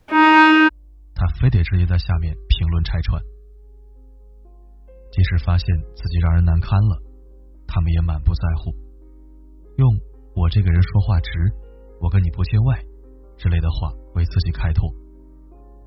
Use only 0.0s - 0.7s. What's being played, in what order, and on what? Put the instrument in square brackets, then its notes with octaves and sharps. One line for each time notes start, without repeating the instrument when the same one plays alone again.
[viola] D#4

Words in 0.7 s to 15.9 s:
他非得直接在下面评论拆穿。即使发现自己让人难堪了，他们也满不在乎，用“我这个人说话直”。我跟你不见外之类的话为自己开脱，